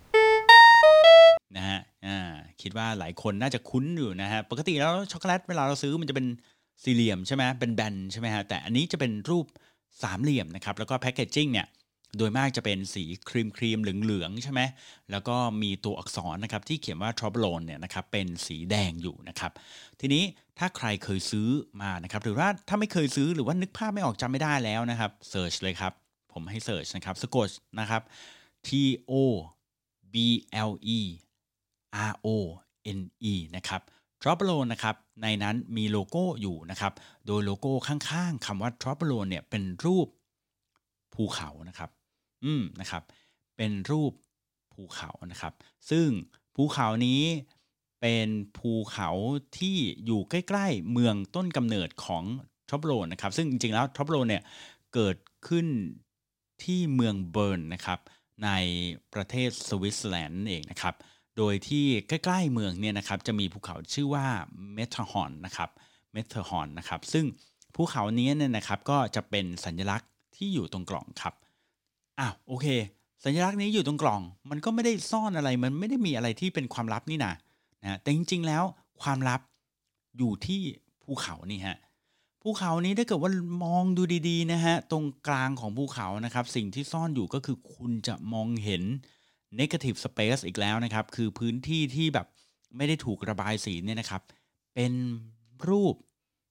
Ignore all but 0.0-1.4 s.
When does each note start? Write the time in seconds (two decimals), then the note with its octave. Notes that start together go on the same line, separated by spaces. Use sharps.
0.14 A4
0.49 A#5
0.83 D#5
1.04 E5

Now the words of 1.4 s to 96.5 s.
นะฮะคิดว่าหลายคนน่าจะคุ้นอยู่นะฮะปกติแล้วช็อกโกแลตเวลาเราซื้อมันจะเป็นสี่เหลี่ยมใช่ไหมเป็นแบนใช่ไหมฮะแต่อันนี้จะเป็นรูป สามเหลี่ยมนะครับแล้วก็ packaging เนี่ย โดยมากจะเป็นสีครีมครีมเหลืองๆใช่ไหม แล้วก็มีตัวอักษรนะครับที่เขียนว่า t r o u b l o n เนี่ยนะครับเป็นสีแดงอยู่นะครับ ทีนี้ถ้าใครเคยซื้อ มานะครับหรือว่าถ้าไม่เคยซื้อหรือว่านึกภาพไม่ออกจำไม่ได้แล้วนะครับ search เลยครับ ผมให้ search นะครับสะกด นะครับ T O B L E R O N E นะครับ t r o p โ l o n นะครับในนั้นมีโลโก้อยู่นะครับ โดยโลโก้ข้างๆคำว่า t r o p โ l o n เนี่ยเป็นรูป ภูเขานะครับอืมนะครับเป็นรูปภูเขานะครับซึ่งภูเขานี้เป็นภูเขาที่อยู่ใกล้ๆเมืองต้นกำเนิดของ Toblerone นะครับ ซึ่งจริงๆแล้ว Toblerone เนี่ย เกิดขึ้นที่เมืองเบิร์นนะครับในประเทศสวิตเซอร์แลนด์เองนะครับโดยที่ใกล้ๆเมืองเนี่ยนะครับจะมีภูเขาชื่อว่าเมทฮอนนะครับเมทฮอนนะครับซึ่งภูเขานี้เนี่ยนะครับก็จะเป็นสัญลักษณ์ที่อยู่ตรงกล่องครับอ้าวโอเคสัญลักษณ์นี้อยู่ตรงกล่อง มันก็ไม่ได้ซ่อนอะไรมันไม่ได้มีอะไรที่เป็นความลับนี่นะนะแต่จริงๆแล้วความลับอยู่ที่ภูเขานี่ฮะภูเขานี้ถ้าเกิดว่ามองดูดีๆนะฮะตรงกลางของภูเขานะครับ สิ่งที่ซ่อนอยู่ก็คือคุณจะมองเห็น negative space อีกแล้วนะครับ คือพื้นที่ที่แบบ ไม่ได้ถูกระบายสีเนี่ยนะครับเป็นรูป